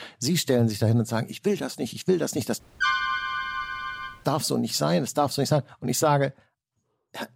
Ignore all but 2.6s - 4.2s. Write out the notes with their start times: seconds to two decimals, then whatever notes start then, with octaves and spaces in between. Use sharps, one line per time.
2.80 C6 D6 F#6 G6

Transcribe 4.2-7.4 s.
darf so nicht sein, das darf so nicht sein. Und ich sage,